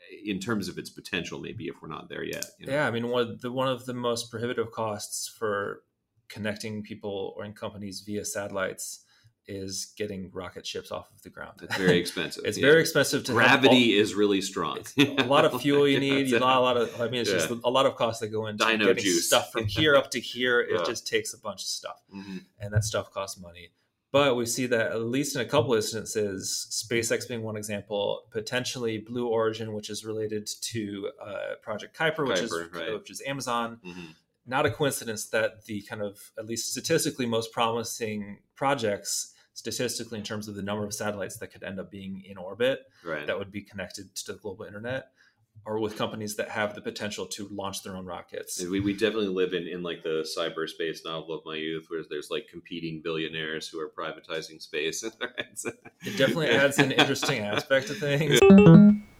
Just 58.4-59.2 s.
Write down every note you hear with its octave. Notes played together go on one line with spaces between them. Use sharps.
G4
G3
G#4
E3
G#3